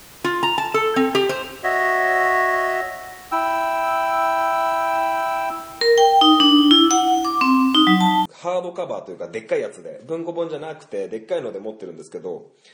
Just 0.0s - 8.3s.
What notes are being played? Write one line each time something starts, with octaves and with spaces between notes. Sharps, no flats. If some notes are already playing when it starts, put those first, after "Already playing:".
F4
A#5
A5
A4
C4
G4
C5
F#4 C#5 D#5 E5
E4 G5 E6
A#4
G5
D#4
D4
E4
F#5
D6
C4
D#4
F#3
A5